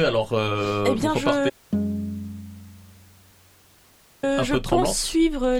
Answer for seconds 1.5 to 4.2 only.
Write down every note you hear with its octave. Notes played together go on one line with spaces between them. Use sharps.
F#2 G#3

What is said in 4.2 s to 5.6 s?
un je, je peu pense suivre